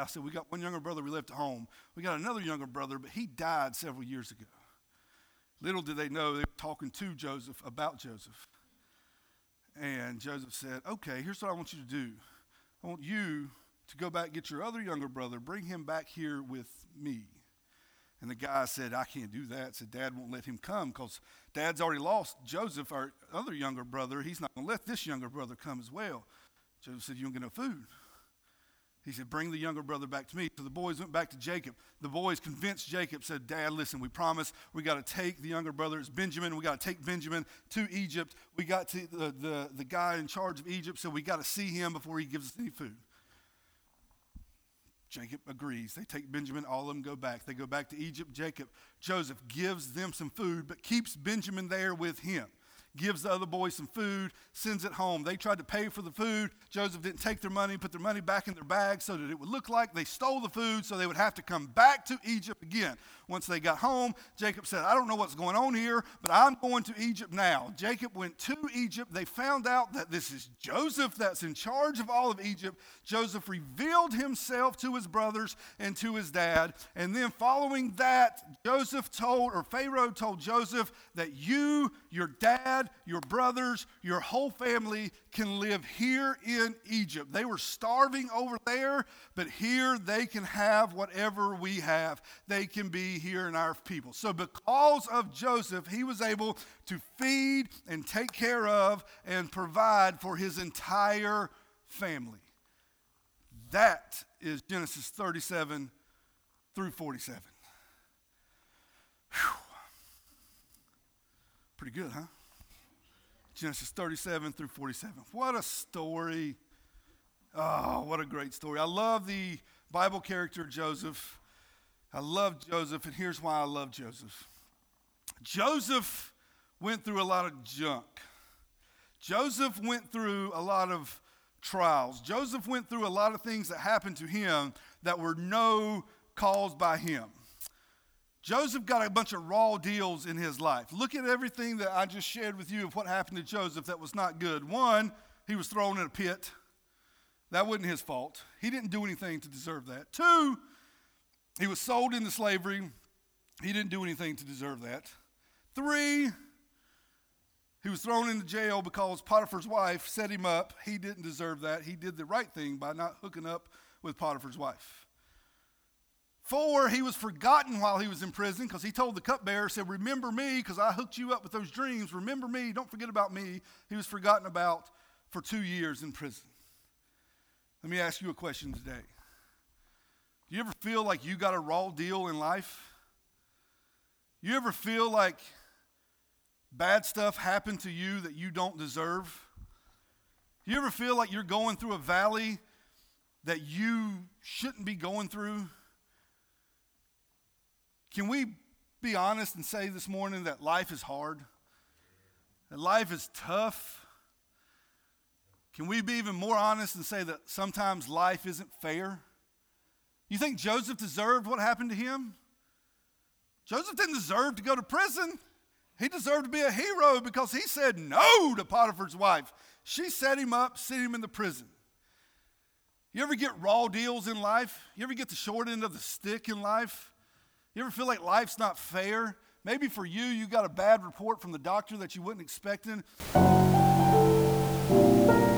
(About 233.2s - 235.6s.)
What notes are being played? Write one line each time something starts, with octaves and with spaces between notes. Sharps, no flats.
F#1 F#2 F#3 F#5
G5
G5
A4
C2 A#2 G3
A#4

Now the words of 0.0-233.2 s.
I said, We got one younger brother we left at home. We got another younger brother, but he died several years ago. Little did they know they were talking to Joseph about Joseph. And Joseph said, Okay, here's what I want you to do. I want you to go back get your other younger brother, bring him back here with me. And the guy said, I can't do that. Said, Dad won't let him come because Dad's already lost Joseph, our other younger brother. He's not going to let this younger brother come as well. Joseph said, You don't get no food. He said, Bring the younger brother back to me. So the boys went back to Jacob. The boys convinced Jacob, said, Dad, listen, we promise we got to take the younger brother. It's Benjamin. We got to take Benjamin to Egypt. We got to, the, the, the guy in charge of Egypt, so we got to see him before he gives us any food. Jacob agrees. They take Benjamin, all of them go back. They go back to Egypt. Jacob, Joseph gives them some food, but keeps Benjamin there with him gives the other boys some food, sends it home. They tried to pay for the food. Joseph didn't take their money, put their money back in their bag so that it would look like they stole the food so they would have to come back to Egypt again. Once they got home, Jacob said, I don't know what's going on here, but I'm going to Egypt now. Jacob went to Egypt. They found out that this is Joseph that's in charge of all of Egypt. Joseph revealed himself to his brothers and to his dad. And then following that, Joseph told, or Pharaoh told Joseph that you, your dad, your brothers, your whole family can live here in Egypt. They were starving over there, but here they can have whatever we have. They can be here in our people. So, because of Joseph, he was able to feed and take care of and provide for his entire family. That is Genesis 37 through 47. Whew. Pretty good, huh? Genesis 37 through 47. What a story. Oh, what a great story. I love the Bible character Joseph. I love Joseph, and here's why I love Joseph. Joseph went through a lot of junk. Joseph went through a lot of trials. Joseph went through a lot of things that happened to him that were no caused by him. Joseph got a bunch of raw deals in his life. Look at everything that I just shared with you of what happened to Joseph that was not good. One, he was thrown in a pit. That wasn't his fault. He didn't do anything to deserve that. Two, he was sold into slavery. He didn't do anything to deserve that. Three, he was thrown into jail because Potiphar's wife set him up. He didn't deserve that. He did the right thing by not hooking up with Potiphar's wife. Four, he was forgotten while he was in prison because he told the cupbearer, said, Remember me because I hooked you up with those dreams. Remember me. Don't forget about me. He was forgotten about for two years in prison. Let me ask you a question today. Do you ever feel like you got a raw deal in life? You ever feel like bad stuff happened to you that you don't deserve? You ever feel like you're going through a valley that you shouldn't be going through? Can we be honest and say this morning that life is hard? That life is tough? Can we be even more honest and say that sometimes life isn't fair? You think Joseph deserved what happened to him? Joseph didn't deserve to go to prison. He deserved to be a hero because he said no to Potiphar's wife. She set him up, sent him in the prison. You ever get raw deals in life? You ever get the short end of the stick in life? You ever feel like life's not fair? Maybe for you, you got a bad report from the doctor that you wasn't expecting,